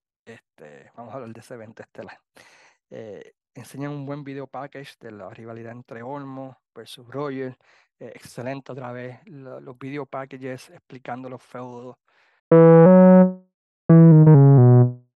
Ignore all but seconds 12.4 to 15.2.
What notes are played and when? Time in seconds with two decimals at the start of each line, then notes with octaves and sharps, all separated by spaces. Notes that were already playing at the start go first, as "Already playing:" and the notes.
12.51 E3
12.86 F#3
13.89 E3
14.12 D#3
14.27 D#3
14.35 C#3
14.58 B2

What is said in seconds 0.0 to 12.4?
Este, vamos a hablar de ese evento estelar. Eh, enseñan un buen video package de la rivalidad entre Olmo versus Roger. Eh, excelente otra vez. los video packages explicando los feudos.